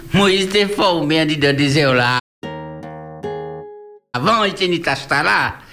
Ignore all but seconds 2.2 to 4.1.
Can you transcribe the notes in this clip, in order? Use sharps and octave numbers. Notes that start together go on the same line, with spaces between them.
D#2 A#4
D#2
D#2 G#4